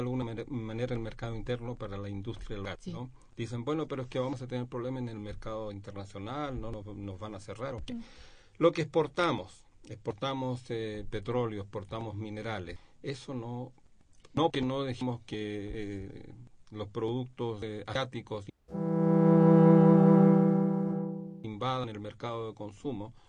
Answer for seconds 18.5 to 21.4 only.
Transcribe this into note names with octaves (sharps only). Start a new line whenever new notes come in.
E3 G3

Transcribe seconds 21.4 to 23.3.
invadan el mercado de consumo,